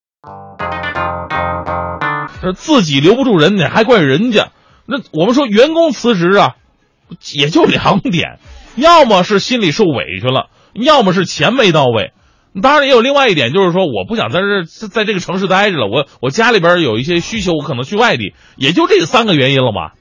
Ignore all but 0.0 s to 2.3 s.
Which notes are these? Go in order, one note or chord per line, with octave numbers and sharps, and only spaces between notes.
G2 D3
F2 C3 D#3 G#3 G#4
D#4 D#5
D4 D5
F2 C3 D#3 F3 F4
F2 C3 D#3 D#4
F2 C3 D#3
D3 D#3 D4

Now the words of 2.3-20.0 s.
自己留不住人，你还怪人家？那我们说员工辞职啊，也就两点，要么是心里受委屈了，要么是钱没到位。当然也有另外一点，就是说我不想在这在这个城市待着了，我我家里边有一些需求，我可能去外地，也就这三个原因了吧？